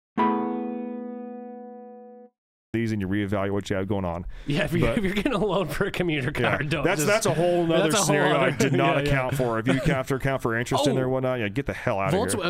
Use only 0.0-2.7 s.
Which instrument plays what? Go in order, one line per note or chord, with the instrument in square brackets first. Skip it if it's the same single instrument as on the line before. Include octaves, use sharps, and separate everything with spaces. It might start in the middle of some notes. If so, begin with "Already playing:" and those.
[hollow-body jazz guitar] A3 B3 E4 G#4 B5